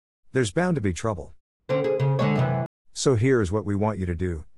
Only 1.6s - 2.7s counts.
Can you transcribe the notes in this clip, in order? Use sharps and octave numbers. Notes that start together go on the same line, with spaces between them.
D3 C4 C#4
G#4
C#3
D3 G#3 C#5
F#2 C3 E3